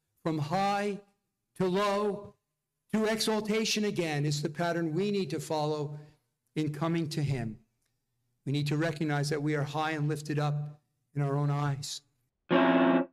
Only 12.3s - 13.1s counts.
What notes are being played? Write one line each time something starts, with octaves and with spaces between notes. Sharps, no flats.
F3 C4 C#4 E4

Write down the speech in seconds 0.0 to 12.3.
from high to low to exaltation again is the pattern we need to follow in coming to Him. We need to recognize that we are high and lifted up in our own eyes.